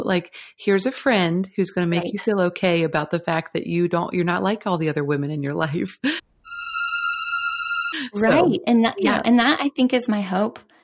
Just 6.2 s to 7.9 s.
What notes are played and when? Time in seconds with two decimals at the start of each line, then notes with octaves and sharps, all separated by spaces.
6.44 E6 F6